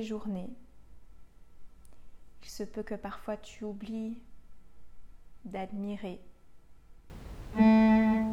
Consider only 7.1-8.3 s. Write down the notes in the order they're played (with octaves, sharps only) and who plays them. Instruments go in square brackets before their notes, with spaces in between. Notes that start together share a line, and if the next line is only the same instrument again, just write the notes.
[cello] A3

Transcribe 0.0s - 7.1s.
journées. Il se peut que parfois tu oublies d'admirer,